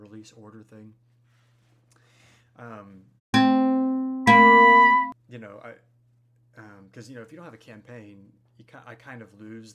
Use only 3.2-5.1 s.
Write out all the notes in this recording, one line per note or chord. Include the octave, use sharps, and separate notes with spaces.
C4
A#3 B5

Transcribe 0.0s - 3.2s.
release order thing. Um,